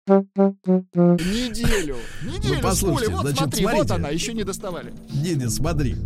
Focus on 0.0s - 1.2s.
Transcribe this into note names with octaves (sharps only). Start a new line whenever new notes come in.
G3
G3
F#3
F3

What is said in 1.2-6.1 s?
Неделю. Неделю с послушайте, пулей. Вот значит, смотри, вот она, еще не доставали. Не, не, смотри.